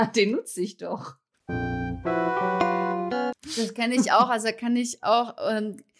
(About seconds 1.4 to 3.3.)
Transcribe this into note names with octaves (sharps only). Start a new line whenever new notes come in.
A#1 F2 G5
F3 E4 F#4 B4 E5
F#3 G4
F4
B3 C#4 F6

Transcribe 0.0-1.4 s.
Den nutze ich doch.